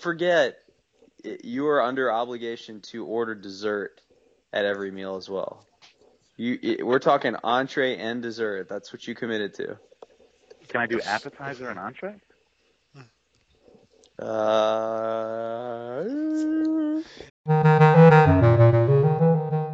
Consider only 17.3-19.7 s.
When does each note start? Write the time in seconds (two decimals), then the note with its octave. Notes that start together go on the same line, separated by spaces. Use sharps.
17.48 D#3
17.63 D#3
17.79 D#3
17.95 E3
18.10 D#3
18.26 F#2
18.41 A#2
18.57 A#2
18.72 A#2
18.88 C#3
19.03 D#3
19.19 E3
19.35 D#3
19.51 D#3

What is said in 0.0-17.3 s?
forget, you are under obligation to order dessert at every meal as well. You, i- we're talking entree and dessert. That's what you committed to. Can I do appetizer and entree? Uh, who,